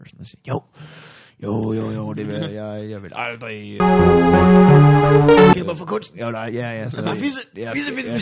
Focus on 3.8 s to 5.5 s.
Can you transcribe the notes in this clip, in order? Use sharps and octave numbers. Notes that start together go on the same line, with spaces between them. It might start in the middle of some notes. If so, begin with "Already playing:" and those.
Already playing: F#3 G#4
F2
F#3
D3
D3
A#4
F#3 A4